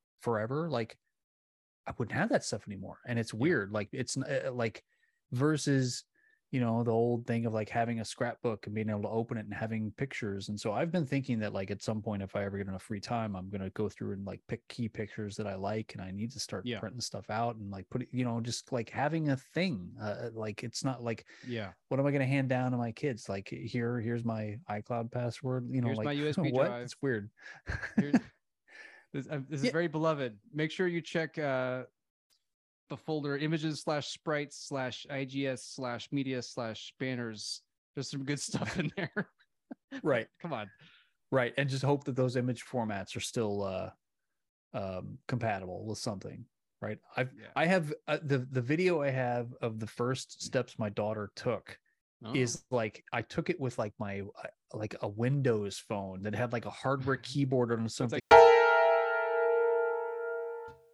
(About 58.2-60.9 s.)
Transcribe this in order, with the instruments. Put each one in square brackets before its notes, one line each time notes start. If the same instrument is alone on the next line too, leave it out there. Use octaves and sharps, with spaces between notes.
[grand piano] A4 A#4 E5 G5 G#5 A#5